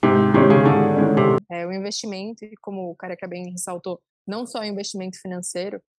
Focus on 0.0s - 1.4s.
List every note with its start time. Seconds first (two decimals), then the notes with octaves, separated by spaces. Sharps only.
0.03 G#2 C3
0.34 C3 D#3 G#3 C#4
0.50 C#3
0.65 G#2 D3
0.96 D#3 G#3 C#4
1.17 C3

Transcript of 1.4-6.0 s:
É o investimento, e como o Careca bem ressaltou, não só o investimento financeiro,